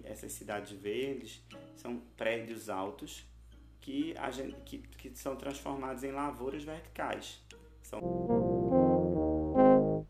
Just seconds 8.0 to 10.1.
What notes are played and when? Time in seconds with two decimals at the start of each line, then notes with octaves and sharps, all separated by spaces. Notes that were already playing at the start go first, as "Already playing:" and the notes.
Already playing: C2 F3
8.28 C2 A#2 F3 A#3
8.70 F2 D#3 C4
9.12 D#3
9.18 D#2
9.55 G#1 G#2 D#3 C4